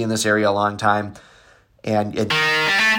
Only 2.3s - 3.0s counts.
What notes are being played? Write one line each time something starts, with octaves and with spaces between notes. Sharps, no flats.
D#3
G3
A3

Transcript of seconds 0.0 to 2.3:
in this area a long time, and and